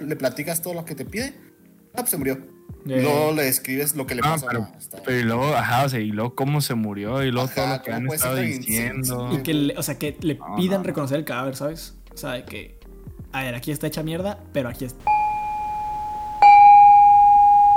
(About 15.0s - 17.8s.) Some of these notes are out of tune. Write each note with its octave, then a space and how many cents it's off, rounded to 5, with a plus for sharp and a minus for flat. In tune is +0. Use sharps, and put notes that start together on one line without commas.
G#5 +25
G#5 -25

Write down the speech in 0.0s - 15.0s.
le platicas todo lo que te pide Ah, pues se murió. Eh, luego le escribes lo que le ah, pasó. Pero, pero, y luego, ajá, o sea, y luego cómo se murió, y luego todo lo que han estado diciendo. Y que, le, o sea, que le pidan reconocer el cadáver, ¿sabes? O sea, de que, a ver, aquí está hecha mierda, pero aquí es.